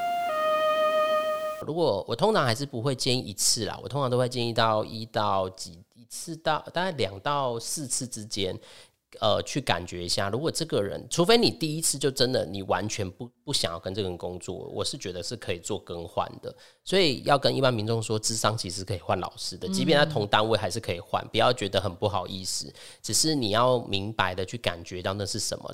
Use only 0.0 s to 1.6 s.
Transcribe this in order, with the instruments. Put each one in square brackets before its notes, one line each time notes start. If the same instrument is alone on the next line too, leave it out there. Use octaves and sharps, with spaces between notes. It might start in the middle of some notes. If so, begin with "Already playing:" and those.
Already playing: [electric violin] F5
D#5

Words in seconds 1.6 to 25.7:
如果我通常还是不会建议一次啦，我通常都会建议到一到几一次到大概两到四次之间。呃，去感觉一下，如果这个人，除非你第一次就真的你完全不不想要跟这个人工作，我是觉得是可以做更换的。所以要跟一般民众说，智商其实可以换老师的，即便他同单位还是可以换，不要觉得很不好意思。只是你要明白的去感觉到那是什么。